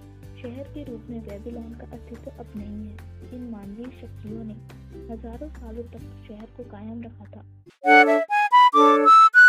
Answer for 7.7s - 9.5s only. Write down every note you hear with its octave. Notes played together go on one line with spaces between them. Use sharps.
D4 A4 C#5 F#5
E5
G#5
B5
D4 A4 C#5 D6
E6
F#6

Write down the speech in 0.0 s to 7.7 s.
शहर के रूप में बेबीलोन का अस्तित्व अब नहीं है। इन मानवीय शक्तियों ने हज़ारों सालों तक शहर को कायम रखा था